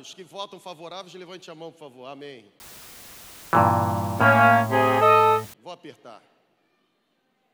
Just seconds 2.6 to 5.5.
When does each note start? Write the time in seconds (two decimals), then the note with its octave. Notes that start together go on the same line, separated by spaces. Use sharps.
3.53 G2 A#2 E3
4.21 A2 A#3 C#4
4.70 C3 G#4
5.00 A4 D#5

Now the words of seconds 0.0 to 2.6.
Os que votam favoráveis, levante a mão, por favor. Amém.